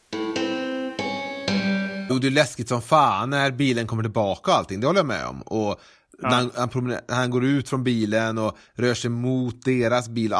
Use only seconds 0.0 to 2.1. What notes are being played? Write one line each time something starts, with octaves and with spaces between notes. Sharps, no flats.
A2
C4
C#4
G3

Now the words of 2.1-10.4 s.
Jo, det är läskigt som fan när bilen kommer tillbaka och allting, det håller jag med om. Och när, han, han, han går ut från bilen och rör sig mot deras bil och